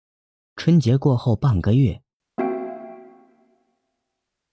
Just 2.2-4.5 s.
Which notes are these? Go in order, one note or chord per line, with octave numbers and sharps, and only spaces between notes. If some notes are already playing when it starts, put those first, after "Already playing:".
A#3 C4 F#4 E5 F5 G5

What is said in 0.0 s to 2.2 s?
春节过后半个月，